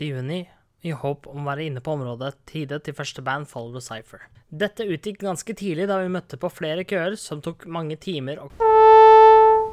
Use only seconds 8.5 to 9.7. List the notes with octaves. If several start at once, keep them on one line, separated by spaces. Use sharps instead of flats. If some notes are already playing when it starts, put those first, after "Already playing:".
A4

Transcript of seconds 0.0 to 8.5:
juni i håp om å være inne på området tide til første band Follow the Cypher. Dette utgikk ganske tidlig da vi møtte på flere køer som tok mange timer å